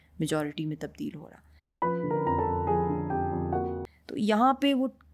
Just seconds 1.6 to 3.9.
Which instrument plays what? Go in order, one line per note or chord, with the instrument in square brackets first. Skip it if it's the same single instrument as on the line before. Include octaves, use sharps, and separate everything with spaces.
[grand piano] F3 B4 B5
D3
A#4 A#5
F2 A#5
A4 A5
F2
F3 G#4 G#5
D3
F2 G4 G5
F2
A#3 F#4 F#5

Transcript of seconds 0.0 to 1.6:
میجورٹی میں تبدیل ہو رہا